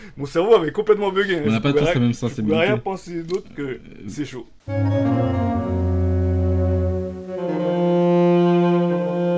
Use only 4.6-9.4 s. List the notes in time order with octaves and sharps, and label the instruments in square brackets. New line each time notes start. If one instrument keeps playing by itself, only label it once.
[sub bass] G#2 [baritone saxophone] C#4
[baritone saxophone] D#4
C#4
[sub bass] A#2
[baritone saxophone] A#3
C4
[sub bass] F#2
[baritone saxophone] A#3
[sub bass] F2 [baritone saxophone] F#3
[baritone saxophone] F#3
F3
D#3
F3
D#3
F3